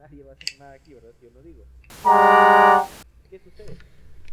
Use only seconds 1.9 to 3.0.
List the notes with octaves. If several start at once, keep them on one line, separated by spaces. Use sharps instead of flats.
G3 G#3 D5 F#5 G5 A#5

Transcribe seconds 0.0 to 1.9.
nadie va a hacer nada aquí, ¿verdad? Si yo lo digo.